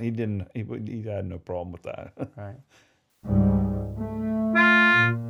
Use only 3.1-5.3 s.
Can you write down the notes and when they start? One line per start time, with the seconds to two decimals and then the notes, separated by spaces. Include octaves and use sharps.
3.27 C#2 G#2 G3
3.98 A3
4.55 F4
4.96 A#2